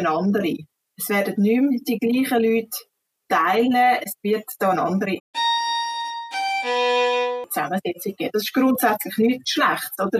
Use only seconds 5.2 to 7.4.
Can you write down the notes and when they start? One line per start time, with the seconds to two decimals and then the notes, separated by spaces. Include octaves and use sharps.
5.35 A#5
6.31 G5
6.64 B3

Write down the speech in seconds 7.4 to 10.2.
Zusammensetzung geben. Das ist grundsätzlich nichts Schlechtes, oder